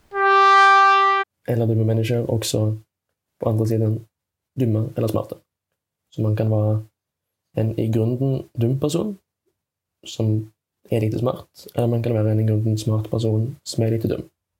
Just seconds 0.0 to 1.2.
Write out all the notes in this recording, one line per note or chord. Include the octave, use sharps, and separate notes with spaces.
G4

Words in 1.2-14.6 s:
eller dumma människor också på andra sidan dumma eller smarta. Så man kan vara en i grunden dum person som är lite smart. Eller man kan vara en i grunden smart person som är lite dum.